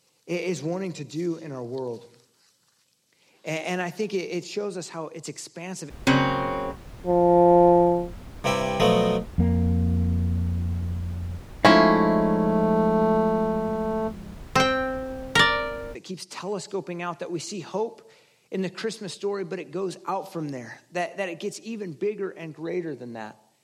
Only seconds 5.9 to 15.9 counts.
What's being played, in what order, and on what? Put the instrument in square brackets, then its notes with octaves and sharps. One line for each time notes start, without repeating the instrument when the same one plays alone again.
[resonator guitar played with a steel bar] C#3 F#3 A#3 C4
[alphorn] F3
[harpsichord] G2 C3 G3 E4 E5
B2 F3 F#3 A3 B3
[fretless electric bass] F2 A#3
[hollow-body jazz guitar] F3 G#3 D#4 [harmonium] A3 [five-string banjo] C#4 E4
[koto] C4 G5
A#4 D5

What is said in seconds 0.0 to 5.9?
is wanting to do in our world. And I think it shows us how it's expansive.